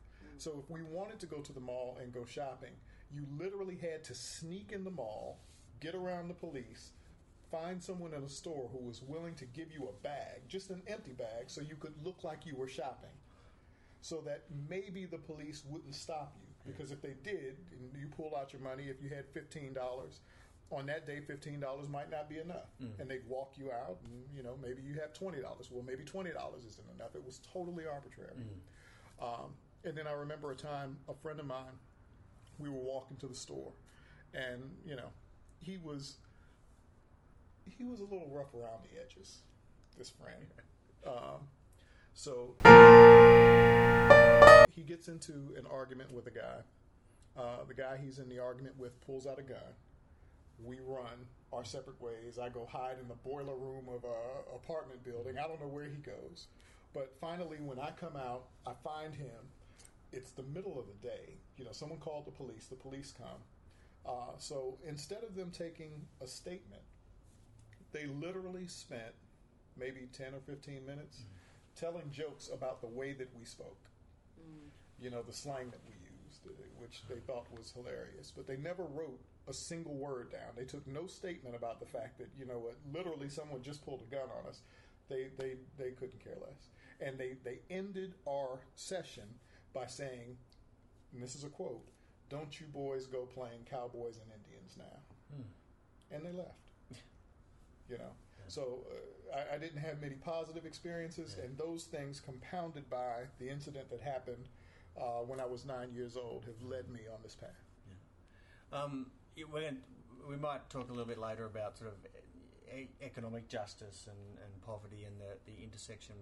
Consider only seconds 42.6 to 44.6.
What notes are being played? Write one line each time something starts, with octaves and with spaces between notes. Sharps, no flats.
A#2 F3 A#4
D5
D5
D#5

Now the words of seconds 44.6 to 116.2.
he gets into an argument with a guy. Uh, the guy he's in the argument with pulls out a gun. We run our separate ways. I go hide in the boiler room of a apartment building. I don't know where he goes, but finally, when I come out, I find him it's the middle of the day. You know, someone called the police. The police come. Uh, so instead of them taking a statement, they literally spent maybe 10 or 15 minutes telling jokes about the way that we spoke. You know, the slang that we used, uh, which they thought was hilarious. But they never wrote a single word down. They took no statement about the fact that, you know what, literally someone just pulled a gun on us. They, they, they couldn't care less. And they, they ended our session by saying, and this is a quote, don't you boys go playing cowboys and Indians now. And they left. You know, so uh, I, I didn't have many positive experiences, Yeah. and those things compounded by the incident that happened uh, when I was nine years old have led me on this path. Yeah. Um, gonna, we might talk a little bit later about sort of e- economic justice and, and poverty and the, the intersection